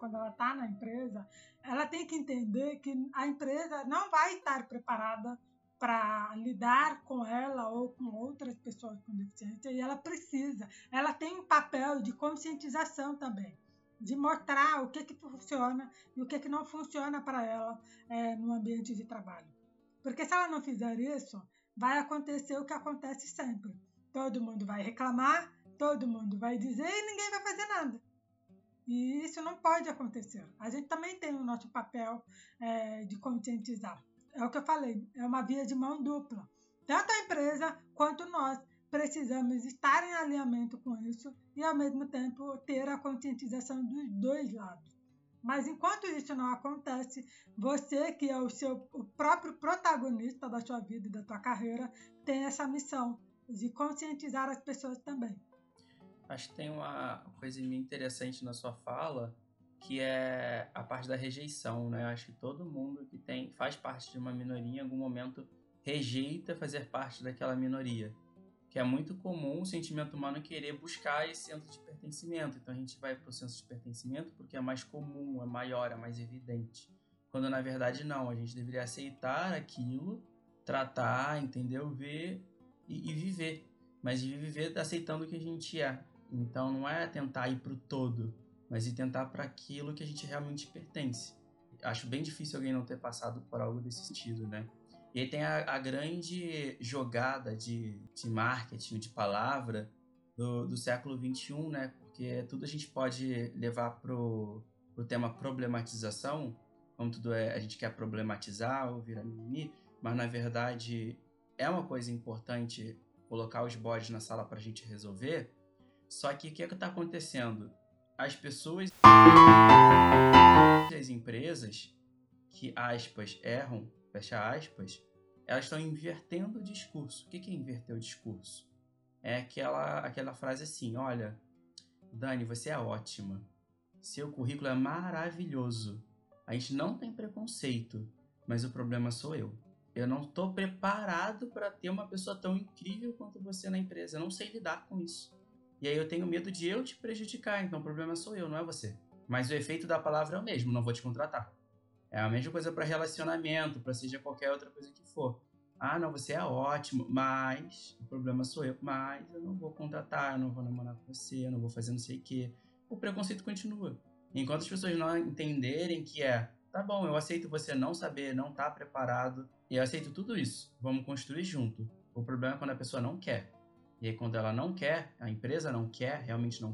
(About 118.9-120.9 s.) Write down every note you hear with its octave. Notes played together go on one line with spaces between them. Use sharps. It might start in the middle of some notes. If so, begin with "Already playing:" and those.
A2 C6 D6
E3
B5 C#6
A2
C3 A5 B5
F2
C3
F2 A5 B5
D#3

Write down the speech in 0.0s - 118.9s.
quando ela está na empresa, ela tem que entender que a empresa não vai estar preparada para lidar com ela ou com outras pessoas com deficiência e ela precisa. Ela tem um papel de conscientização também, de mostrar o que, que funciona e o que, que não funciona para ela é, no ambiente de trabalho. Porque se ela não fizer isso, vai acontecer o que acontece sempre Todo mundo vai reclamar, todo mundo vai dizer e ninguém vai fazer nada. E isso não pode acontecer. A gente também tem o nosso papel é, de conscientizar. É o que eu falei, é uma via de mão dupla. Tanto a empresa quanto nós precisamos estar em alinhamento com isso e, ao mesmo tempo, ter a conscientização dos dois lados. Mas enquanto isso não acontece, você que é o seu o próprio protagonista da sua vida e da sua carreira tem essa missão de conscientizar as pessoas também. Acho que tem uma coisa interessante na sua fala, que é a parte da rejeição, né? Acho que todo mundo que tem faz parte de uma minoria em algum momento rejeita fazer parte daquela minoria. Que é muito comum o sentimento humano querer buscar esse centro de pertencimento. Então a gente vai para o centro de pertencimento porque é mais comum, é maior, é mais evidente. Quando na verdade não, a gente deveria aceitar aquilo, tratar, entendeu? Ver e, e viver, mas viver aceitando o que a gente é. Então não é tentar ir para o todo, mas ir tentar para aquilo que a gente realmente pertence. Acho bem difícil alguém não ter passado por algo desse sentido, né? E aí tem a, a grande jogada de, de marketing, de palavra do, do século XXI, né? Porque tudo a gente pode levar pro, pro tema problematização, como tudo é, a gente quer problematizar ou virar mimimi, mas na verdade é uma coisa importante colocar os bodes na sala para a gente resolver. Só que o que é está acontecendo? As pessoas